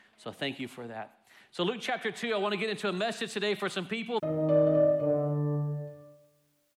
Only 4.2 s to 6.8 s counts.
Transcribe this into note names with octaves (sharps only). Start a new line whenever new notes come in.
D#3 D#5
D5
D#5
D5
D3 D5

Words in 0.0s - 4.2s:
So thank you for that. So, Luke chapter 2, I want to get into a message today for some people